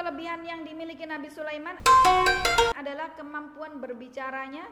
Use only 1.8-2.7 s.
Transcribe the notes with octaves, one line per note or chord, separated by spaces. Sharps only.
C5
F#4
G5
F5
A#4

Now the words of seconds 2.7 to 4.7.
adalah kemampuan berbicaranya